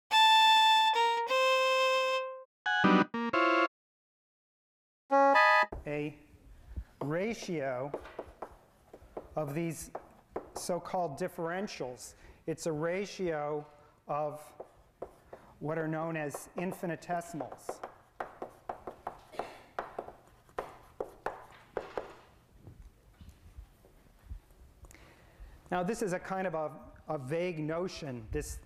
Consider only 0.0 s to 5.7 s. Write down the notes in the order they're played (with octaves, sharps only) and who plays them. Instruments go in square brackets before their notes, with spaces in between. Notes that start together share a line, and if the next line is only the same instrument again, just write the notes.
[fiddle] A5
A#4
C5
[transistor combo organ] F#5 G#5
F#3 G3 B3 D4 D#4
A#3
E4 F4 C5 C#5
[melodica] C#4
D#5 G#5 A5 B5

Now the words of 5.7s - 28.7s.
a ratio of these so-called differentials. It's a ratio of what are known as infinitesimals. Now this is a kind of a, a vague notion, this,